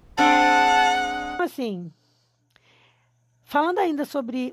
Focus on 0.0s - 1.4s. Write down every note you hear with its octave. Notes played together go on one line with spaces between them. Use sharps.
G#3 C4 D4 F#5 A5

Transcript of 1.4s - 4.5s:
assim, Falando ainda sobre